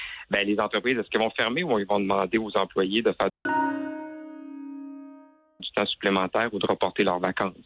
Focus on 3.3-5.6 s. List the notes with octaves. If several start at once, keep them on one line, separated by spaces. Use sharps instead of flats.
C#4 D#4 A#5 F#6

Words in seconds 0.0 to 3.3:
ben, les entreprises, est-ce qu'elles vont fermer ou ils vont demander aux employés de faire